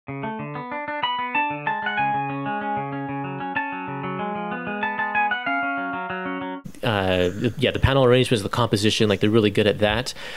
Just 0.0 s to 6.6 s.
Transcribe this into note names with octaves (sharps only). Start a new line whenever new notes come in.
C#3
A3
D3
B3
D4
D4
B3 B5
B3
D4 A5
D3
G#3 A5
G#3 F#5
C#3 G#5
C#3
C#4
G#3
C#4
C#3
C#4
C#3
F#3
C#4
C#4 A5
F#3
C#3
F#3
G#3
F3
B3
G#3
B3 A5
G#3 A5
B3 G#5
B3 F#5
C#4 F5
C#4
F#3
F#3
F#3
C#4
F#3